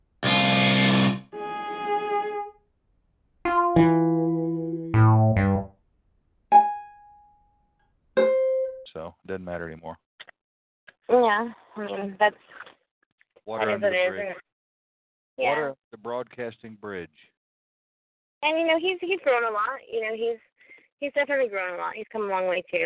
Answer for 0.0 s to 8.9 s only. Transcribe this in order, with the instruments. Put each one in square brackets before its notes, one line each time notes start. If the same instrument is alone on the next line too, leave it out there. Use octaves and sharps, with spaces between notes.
[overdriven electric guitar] C2 F4
[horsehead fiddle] G#4
[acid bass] F4
[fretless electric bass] E3
[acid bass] A2
G2
[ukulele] G#5
C5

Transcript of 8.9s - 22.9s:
So it doesn't matter anymore. Yeah, I mean that's Water that under the bridge. Yeah. Water the broadcasting bridge. And you know, he's he's grown a lot. You know, he's he's definitely grown a lot. He's come a long way too.